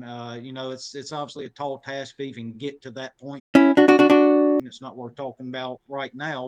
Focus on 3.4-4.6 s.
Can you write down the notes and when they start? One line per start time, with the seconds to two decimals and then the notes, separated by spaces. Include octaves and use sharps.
3.55 C#4 E4
3.77 D4 F#4
3.88 D4 F#4
3.99 D4 F#4
4.10 D4 F#4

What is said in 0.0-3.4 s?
Uh, you know, it's it's obviously a tall task to even get to that point,